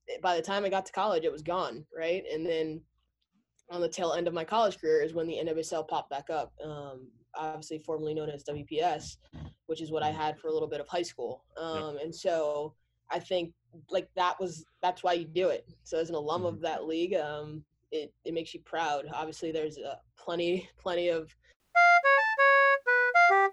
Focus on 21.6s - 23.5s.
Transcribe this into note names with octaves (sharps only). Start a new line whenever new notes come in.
F5
C#5
A5
C#5
B4
F5
G4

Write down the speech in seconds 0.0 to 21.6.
by the time I got to college, it was gone, right? And then on the tail end of my college career is when the NWSL popped back up. Um, obviously, formerly known as WPS, which is what I had for a little bit of high school. Um, And so I think like that was that's why you do it. So as an alum of that league, um, it it makes you proud. Obviously, there's uh, plenty plenty of